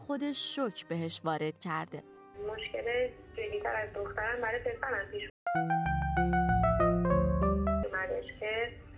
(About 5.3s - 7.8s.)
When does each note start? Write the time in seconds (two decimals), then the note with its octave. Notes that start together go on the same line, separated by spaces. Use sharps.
5.47 F5
5.55 E3 F#5
5.70 G5
5.85 C#2 G5
6.02 G5
6.17 F3 F#5
6.33 F#5
6.49 A1 F#5
6.63 E5
6.79 F3 D#5
7.05 C5
7.10 D2 C#5
7.41 G3 D5
7.67 E5